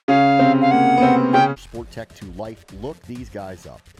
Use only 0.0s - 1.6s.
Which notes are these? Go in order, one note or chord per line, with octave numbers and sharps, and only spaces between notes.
C#3 C#4 F5
C3 C4
F5
A#3 F#5
B3
C3 C4
C#3 C#4 G5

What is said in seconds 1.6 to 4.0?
sport tech to life, look these guys up.